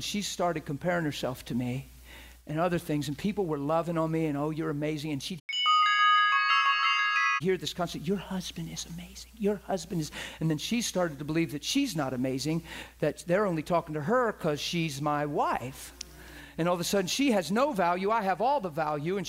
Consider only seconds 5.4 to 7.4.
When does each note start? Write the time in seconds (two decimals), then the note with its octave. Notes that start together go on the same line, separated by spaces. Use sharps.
5.49 C#7 F#7
5.66 D#6
5.82 G#6 C7
5.99 D#6
6.15 G#6 C7
6.32 C#6
6.49 E6 G#6 C7 F7
6.66 C#6
6.83 E6 G#6 C7 F7
6.99 G#6
7.16 B6 D#7